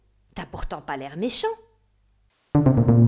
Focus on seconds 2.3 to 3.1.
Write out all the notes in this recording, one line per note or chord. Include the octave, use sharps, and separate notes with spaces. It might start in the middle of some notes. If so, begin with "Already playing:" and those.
D3
C3
A#2
A#2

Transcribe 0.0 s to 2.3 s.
T'as pourtant pas l'air méchant.